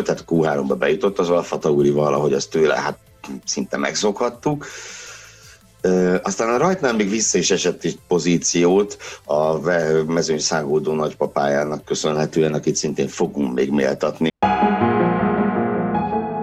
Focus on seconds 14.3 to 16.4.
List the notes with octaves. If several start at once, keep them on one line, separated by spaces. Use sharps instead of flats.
C2 G#5
G#3
A#2
F3
C2
G#3
A#2
F3
E2 G#5
A3